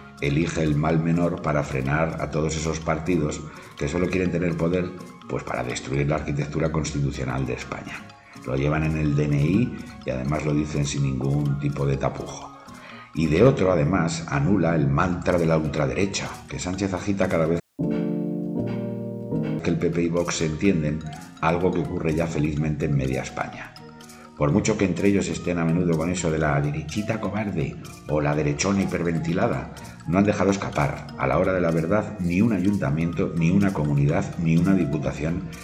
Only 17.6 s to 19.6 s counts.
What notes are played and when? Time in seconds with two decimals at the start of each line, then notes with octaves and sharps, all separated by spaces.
17.79 D3 F3 A3
18.55 A#2 G3 A#3
19.31 D#3 A3 C4 D#4 A#4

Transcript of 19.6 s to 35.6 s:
que el PP y Vox se entienden, algo que ocurre ya felizmente en media España. Por mucho que entre ellos estén a menudo con eso de la derechita cobarde o la derechona hiperventilada, no han dejado escapar, a la hora de la verdad, ni un ayuntamiento, ni una comunidad, ni una diputación